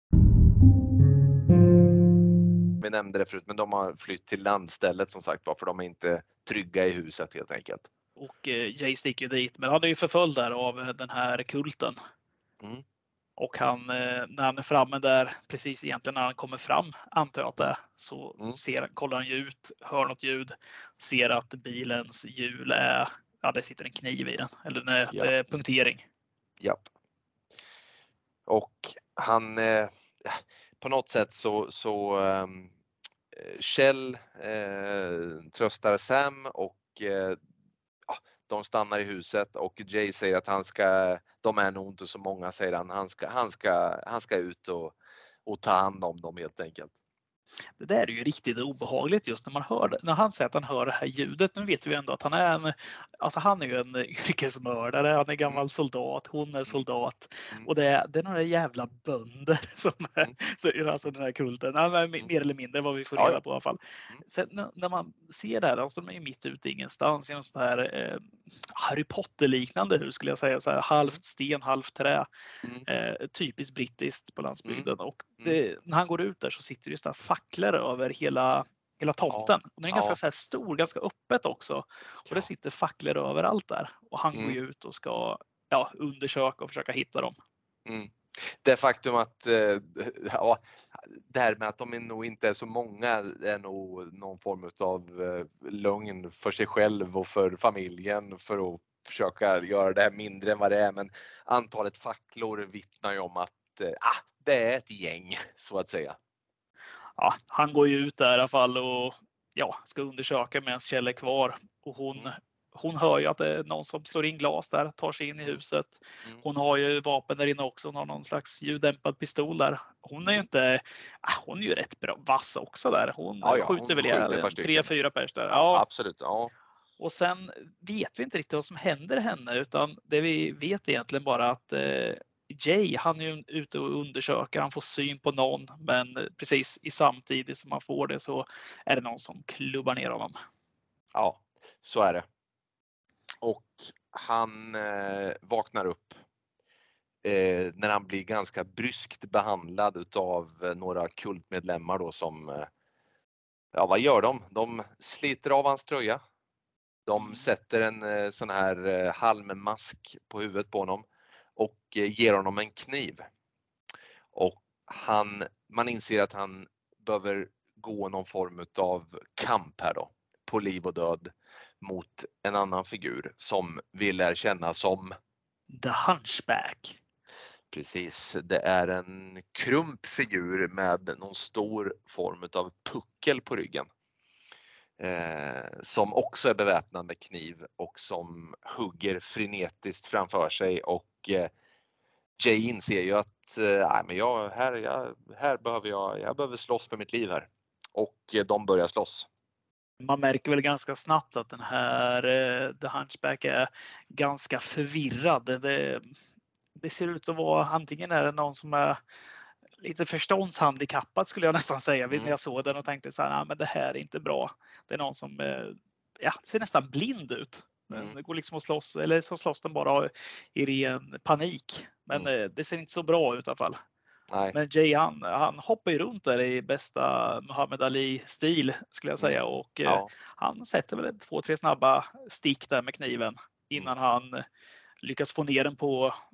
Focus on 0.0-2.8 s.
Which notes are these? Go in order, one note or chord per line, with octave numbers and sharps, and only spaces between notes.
D1 G1 D#2
G2 C4
C#3
G#2 F3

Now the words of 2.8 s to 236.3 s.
vi nämnde det förut, men de har flytt till landstället som sagt var för de är inte trygga i huset helt enkelt. Och eh, Jay sticker ju dit, men han är ju förföljd där av den här kulten. Mm. Och han, eh, när han är framme där, precis egentligen när han kommer fram, antar jag att det är, så mm. ser, kollar han ju ut, hör något ljud, ser att bilens hjul är, ja det sitter en kniv i den, eller nej, ja. punktering. Ja. Och han, eh, på något sätt så, så ehm, eh, Kjell eh, tröstar Sam och eh, de stannar i huset och Jay säger att han ska, de är nog inte så många säger han, han ska, han ska, han ska ut och, och ta hand om dem helt enkelt. Det där är ju riktigt obehagligt just när man hör när han säger att han hör det här ljudet. Nu vet vi ändå att han är en, alltså han är ju en yrkesmördare, han är gammal mm. soldat, hon är mm. soldat mm. och det är, det är några jävla bönder som är, alltså den här kulten, mer eller mindre vad vi får reda på i alla fall. Sen när man ser det här, alltså de är mitt ute ingenstans i en sån här eh, Harry Potter liknande hus skulle jag säga, så här, halvt sten, halvt trä. Eh, typiskt brittiskt på landsbygden och det, när han går ut där så sitter det just facklor över hela, hela tomten. Ja. Den är ganska så här stor, ganska öppet också. Och det sitter facklor överallt där. Och han mm. går ut och ska ja, undersöka och försöka hitta dem. Mm. Det faktum att eh, ja, det här med att de nog inte är så många är nog någon form av eh, lögn för sig själv och för familjen för att försöka göra det här mindre än vad det är. Men antalet facklor vittnar ju om att eh, ah, det är ett gäng så att säga ja, han går ju ut där i alla fall och ja, ska undersöka medan Kjell är kvar. Och hon, hon hör ju att det är någon som slår in glas där, tar sig in i huset. Mm. Hon har ju vapen där inne också. Hon har någon slags ljuddämpad pistol där. Hon är ju inte, hon är ju rätt bra vass också där. Hon ja, ja, skjuter väl ihjäl tre, fyra pers där. Ja, absolut. Ja. Och sen vet vi inte riktigt vad som händer henne utan det vi vet egentligen bara att eh, Jay, han är ju ute och undersöker, han får syn på någon men precis i samtidigt som han får det så är det någon som klubbar ner honom. Ja, så är det. Och han eh, vaknar upp eh, när han blir ganska bryskt behandlad utav eh, några kultmedlemmar då som eh, Ja, vad gör de? De sliter av hans tröja. De mm. sätter en eh, sån här eh, halmmask på huvudet på honom och eh, ger honom en kniv. Och han, man inser att han behöver gå någon form av kamp här då på liv och död mot en annan figur som vi lär känna som The Hunchback. Precis, det är en krump figur med någon stor form av puckel på ryggen. Eh, som också är beväpnad med kniv och som hugger frenetiskt framför sig och eh, Jay inser ju att eh, men jag, här, jag, här behöver jag, jag behöver slåss för mitt liv här. Och eh, de börjar slåss. Man märker väl ganska snabbt att den här The Hunchback är ganska förvirrad. Det, det ser ut att vara antingen är det någon som är lite förståndshandikappad skulle jag nästan säga mm. när jag såg den och tänkte så här, men det här är inte bra. Det är någon som ja, ser nästan blind ut. Mm. Det går liksom att slåss, eller så slåss den bara i ren panik. Men mm. Eh, det ser inte så bra ut i alla fall. Nej. Men Jay han, han hoppar ju runt där i bästa Muhammad Ali-stil skulle jag säga mm. och eh, ja. han sätter väl två, tre snabba stick där med kniven innan mm. han lyckas få ner den på,